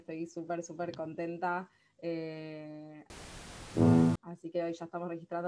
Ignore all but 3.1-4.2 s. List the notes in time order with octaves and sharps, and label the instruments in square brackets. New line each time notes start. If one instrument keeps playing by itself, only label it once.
[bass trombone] E2 [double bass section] A2